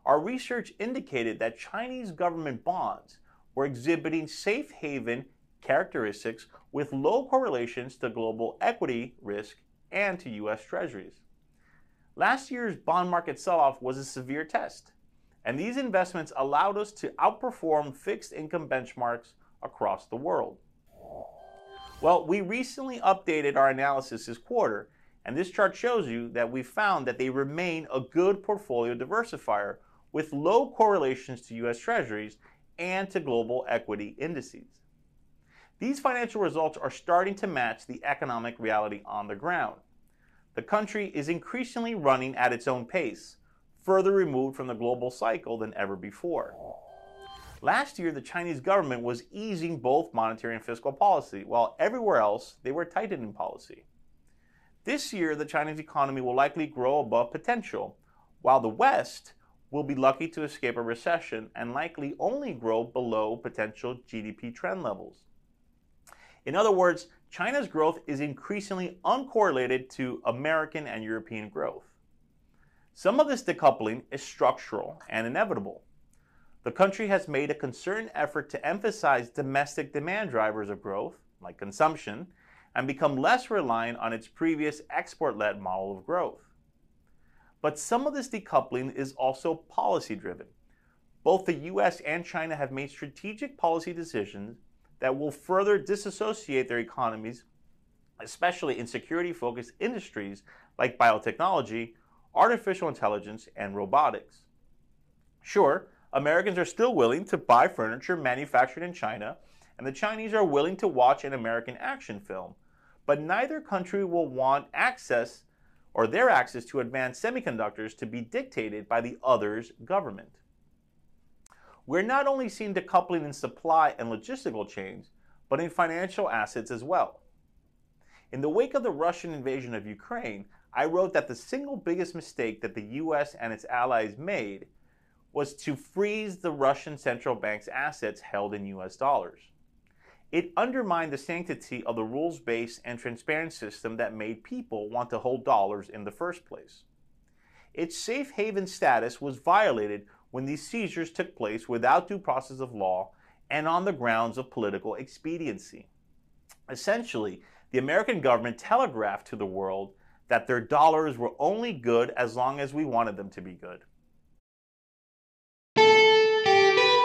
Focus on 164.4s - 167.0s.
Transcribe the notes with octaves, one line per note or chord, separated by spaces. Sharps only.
A4
G4
B4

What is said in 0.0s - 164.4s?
Our research indicated that Chinese government bonds were exhibiting safe haven characteristics with low correlations to global equity risk and to U.S. Treasuries. Last year's bond market sell off was a severe test, and these investments allowed us to outperform fixed income benchmarks across the world. Well, we recently updated our analysis this quarter, and this chart shows you that we found that they remain a good portfolio diversifier with low correlations to US Treasuries and to global equity indices. These financial results are starting to match the economic reality on the ground. The country is increasingly running at its own pace, further removed from the global cycle than ever before. Last year, the Chinese government was easing both monetary and fiscal policy, while everywhere else they were tightening policy. This year, the Chinese economy will likely grow above potential, while the West will be lucky to escape a recession and likely only grow below potential GDP trend levels. In other words, China's growth is increasingly uncorrelated to American and European growth. Some of this decoupling is structural and inevitable. The country has made a concerted effort to emphasize domestic demand drivers of growth, like consumption, and become less reliant on its previous export led model of growth. But some of this decoupling is also policy driven. Both the US and China have made strategic policy decisions that will further disassociate their economies, especially in security focused industries like biotechnology, artificial intelligence, and robotics. Sure, Americans are still willing to buy furniture manufactured in China, and the Chinese are willing to watch an American action film, but neither country will want access or their access to advanced semiconductors to be dictated by the other's government we're not only seeing decoupling in supply and logistical chains, but in financial assets as well. In the wake of the Russian invasion of Ukraine, I wrote that the single biggest mistake that the US and its allies made was to freeze the Russian central bank's assets held in US dollars. It undermined the sanctity of the rules based and transparent system that made people want to hold dollars in the first place. Its safe haven status was violated when these seizures took place without due process of law and on the grounds of political expediency. Essentially, the American government telegraphed to the world that their dollars were only good as long as we wanted them to be good.